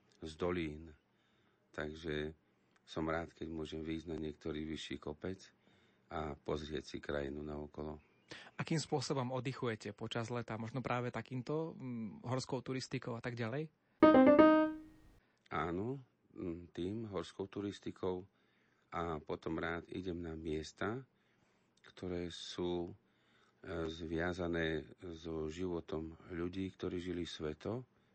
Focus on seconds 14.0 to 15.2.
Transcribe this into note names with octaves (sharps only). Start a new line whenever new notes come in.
D#4
C4
D4
D#4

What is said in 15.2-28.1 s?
Áno, hm, tým horskou turistikou a potom rád idem na miesta, ktoré sú e, zviazané so životom ľudí, ktorí žili sveto